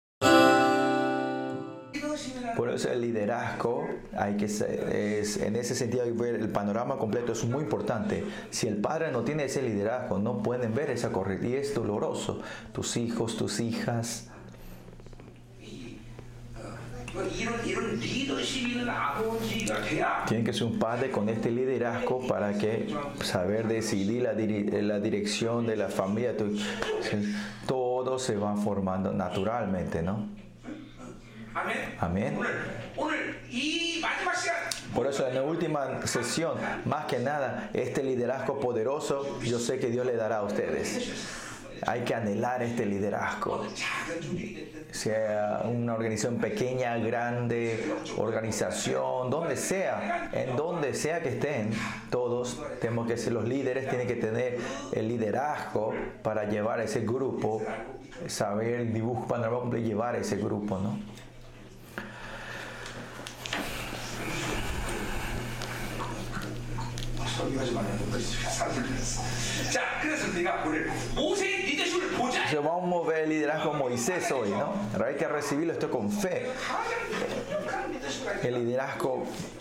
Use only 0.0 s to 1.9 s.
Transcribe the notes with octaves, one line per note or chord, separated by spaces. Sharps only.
C3 C4 D4 E4